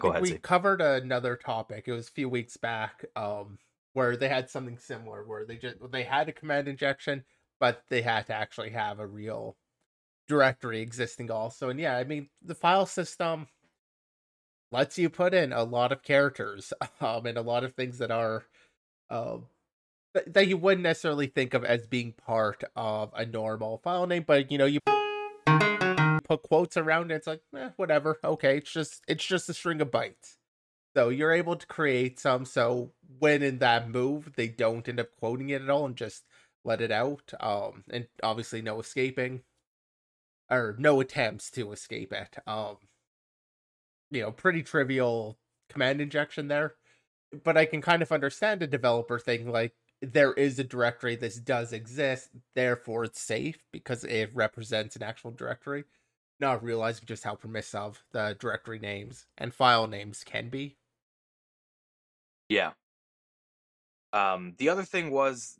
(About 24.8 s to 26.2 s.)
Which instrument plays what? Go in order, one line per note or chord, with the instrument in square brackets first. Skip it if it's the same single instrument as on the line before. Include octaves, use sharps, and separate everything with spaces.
[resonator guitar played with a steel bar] G#4
D#3
G#3
F#3
D#3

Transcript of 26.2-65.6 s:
put quotes around it, it's like, eh, whatever. Okay, it's just it's just a string of bytes. So you're able to create some. So when in that move, they don't end up quoting it at all and just let it out. Um, and obviously no escaping or no attempts to escape it. Um, you know, pretty trivial command injection there. But I can kind of understand a developer thing like there is a directory this does exist, therefore it's safe because it represents an actual directory. Not realizing just how permissive the directory names and file names can be. Yeah. Um, the other thing was